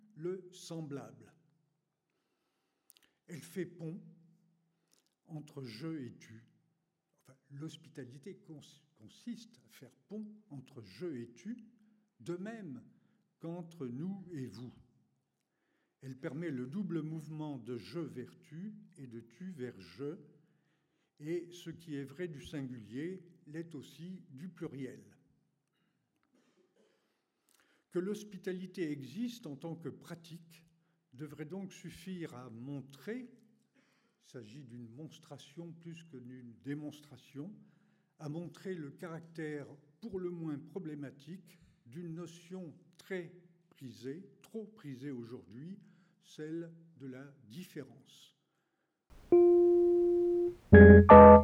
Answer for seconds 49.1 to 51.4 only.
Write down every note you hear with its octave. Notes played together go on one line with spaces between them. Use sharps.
F4
F2 G3 G#3 G#4 G#6
E2 G#3 B4 D#5 A5 D6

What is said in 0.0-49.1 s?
le semblable. Elle fait pont entre je et tu. L'hospitalité consiste à faire pont entre je et tu, de même qu'entre nous et vous. Elle permet le double mouvement de je vers tu et de tu vers je, et ce qui est vrai du singulier l'est aussi du pluriel. Que l'hospitalité existe en tant que pratique devrait donc suffire à montrer, il s'agit d'une monstration plus que d'une démonstration, à montrer le caractère pour le moins problématique d'une notion très prisée, trop prisée aujourd'hui, celle de la différence.